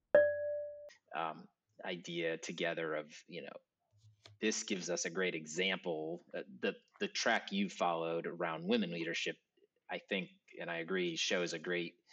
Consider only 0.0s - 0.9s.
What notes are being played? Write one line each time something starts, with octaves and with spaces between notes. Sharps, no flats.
D5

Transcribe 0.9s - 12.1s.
um, idea together of you know this gives us a great example uh, the the track you followed around women leadership i think and i agree shows a great